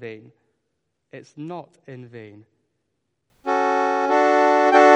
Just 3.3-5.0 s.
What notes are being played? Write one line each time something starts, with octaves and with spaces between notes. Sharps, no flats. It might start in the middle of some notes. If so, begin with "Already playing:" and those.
C#4 F#4 A4
D4 F#4 A4
D4 F#4 A4 G5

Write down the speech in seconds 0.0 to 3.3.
vain. It's not in vain.